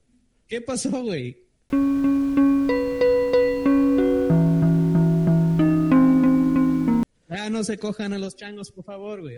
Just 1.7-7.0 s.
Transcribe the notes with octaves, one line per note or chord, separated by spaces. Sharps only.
C#4
C#4
C#4
B4
B4
B4
C#4
F#4
E3
E3
E3
E3
D#4
C4
C4
C4
A#3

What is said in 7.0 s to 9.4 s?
Ah, no se cojan a los changos, por favor, güey.